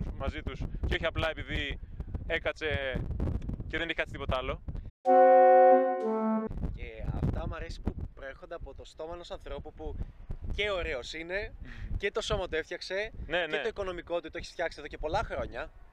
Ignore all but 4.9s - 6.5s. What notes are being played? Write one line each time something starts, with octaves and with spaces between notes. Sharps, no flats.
C4 F#4
A3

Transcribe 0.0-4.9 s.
μαζί τους και όχι απλά επειδή έκατσε και δεν έχει κάτσει τίποτα άλλο.